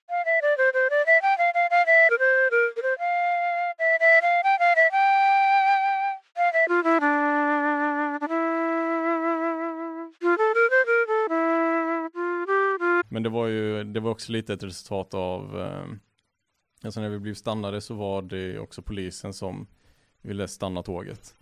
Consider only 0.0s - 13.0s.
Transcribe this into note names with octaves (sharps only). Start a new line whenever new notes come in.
F5
E5
D5
C5
C5
D5
E5
G5
F5
F5
F5
E5
A#4
C5
A#4
A#4
C5
F5
E5
E5
F5
G5
F5
E5
G5
F5
E5
F4
E4
D4
D4
E4
F4
A4
A#4
C5
A#4
A4
E4
F4
G4
F4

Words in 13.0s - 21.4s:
Men det var ju, det var också lite ett resultat av, eh, alltså när vi blev stannade så var det också polisen som ville stanna tåget.